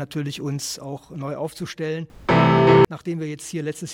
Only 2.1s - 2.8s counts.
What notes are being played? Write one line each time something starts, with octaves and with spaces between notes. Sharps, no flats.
C2 C3 E3 A3 E4
C3 E3 A3 E4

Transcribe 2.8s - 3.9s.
Nachdem wir jetzt hier letztes